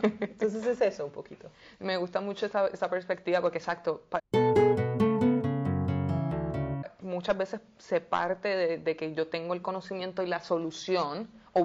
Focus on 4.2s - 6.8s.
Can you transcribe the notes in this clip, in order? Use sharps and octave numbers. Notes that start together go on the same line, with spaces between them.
B2 A4
B2 G#4
B2 B3
C#3 A3
C#3 B3
C#3
F#2
C#3
E3
D2
C#3